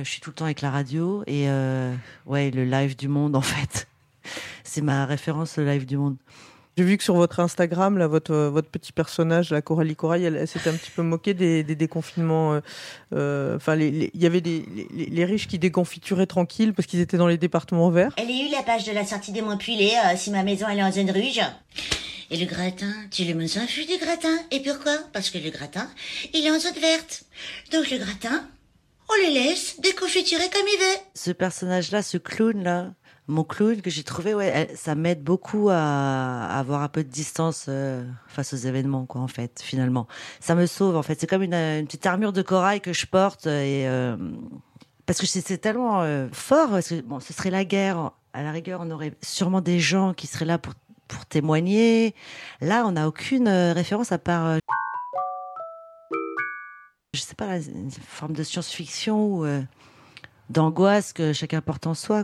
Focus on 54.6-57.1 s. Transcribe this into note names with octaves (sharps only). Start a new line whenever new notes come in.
A5 A#5 C6 C#6 F#6 G6
B5
C#5 F#5 D6
E5 E6
E4 G4 A#4 D#6 E6 D7
D6 F#6 G#6 C#7 D7